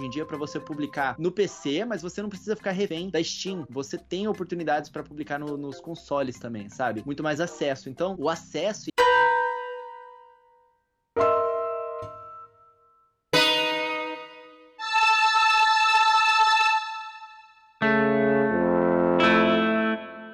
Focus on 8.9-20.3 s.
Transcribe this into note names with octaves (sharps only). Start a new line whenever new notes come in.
B4 A#5 G6
A#4 D#5 E5 C6 E6
D#4 B4
A5 E6
C#3 A3
F2
A3 E4